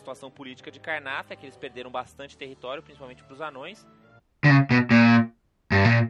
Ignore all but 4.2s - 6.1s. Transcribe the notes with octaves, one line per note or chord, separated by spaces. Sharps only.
D3
C#3
B2
A#2
G2
A#2